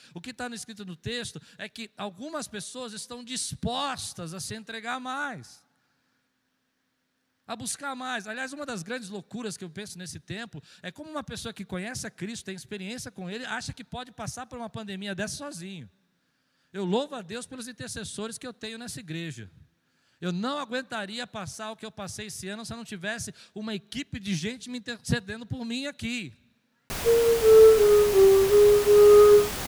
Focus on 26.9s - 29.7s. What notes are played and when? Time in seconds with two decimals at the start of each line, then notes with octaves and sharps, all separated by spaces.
27.05 A#4
27.42 A4
27.77 G#4
28.13 G4
28.49 G#4
28.85 G#4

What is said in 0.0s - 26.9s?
O que está escrito no texto é que algumas pessoas estão dispostas a se entregar mais a buscar mais. Aliás, uma das grandes loucuras que eu penso nesse tempo é como uma pessoa que conhece a Cristo, tem experiência com Ele, acha que pode passar por uma pandemia dessa sozinho. Eu louvo a Deus pelos intercessores que eu tenho nessa igreja. Eu não aguentaria passar o que eu passei esse ano se eu não tivesse uma equipe de gente me intercedendo por mim aqui.